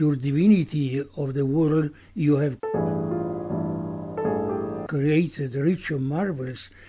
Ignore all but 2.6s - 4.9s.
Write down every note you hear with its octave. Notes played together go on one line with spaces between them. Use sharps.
A4
A1 G2 E3 G#4
F4
A1 G2 E3
A4
A1 G2 E3 G#4
G4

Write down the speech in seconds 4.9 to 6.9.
created, rich of marvels,